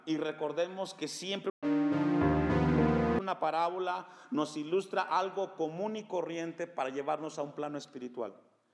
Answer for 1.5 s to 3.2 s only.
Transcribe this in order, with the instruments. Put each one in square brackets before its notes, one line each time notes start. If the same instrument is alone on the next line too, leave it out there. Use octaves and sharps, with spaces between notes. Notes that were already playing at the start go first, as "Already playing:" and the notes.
[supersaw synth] D#3 [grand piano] D4
[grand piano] D3 [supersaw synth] F3
[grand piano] D#2
[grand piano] D#2 [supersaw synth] B3
[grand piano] A#3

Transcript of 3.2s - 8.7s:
una parábola nos ilustra algo común y corriente para llevarnos a un plano espiritual.